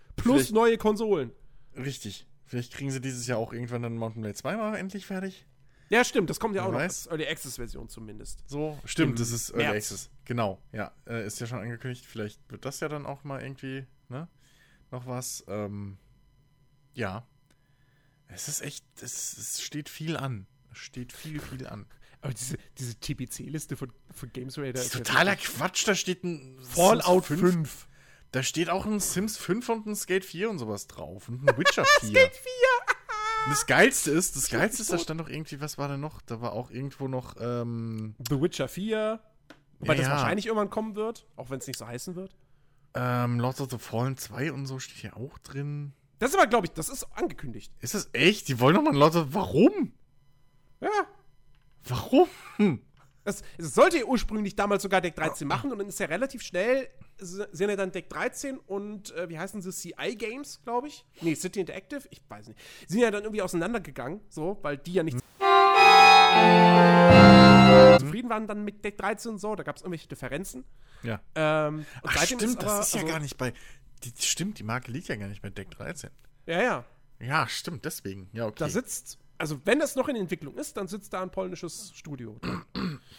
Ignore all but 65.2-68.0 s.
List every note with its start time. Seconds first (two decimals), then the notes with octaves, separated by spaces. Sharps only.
65.41 F4 G4
65.75 F#2 F#4 A4 G5 G#5 B5 D#6
66.31 F3 A3 F#5 A5
66.74 G#4 A#4 C5
67.09 C2 F5 E6
67.65 D#4 G4 C5 B5